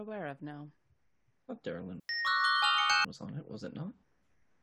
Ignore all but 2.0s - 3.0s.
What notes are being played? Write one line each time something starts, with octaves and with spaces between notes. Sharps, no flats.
A#6
C#6 D6 E6 F#6
D6 F#6 G7
G#5 D#6 F6 F7 G7
C#7
G#5 F#6 G6 C#7 E7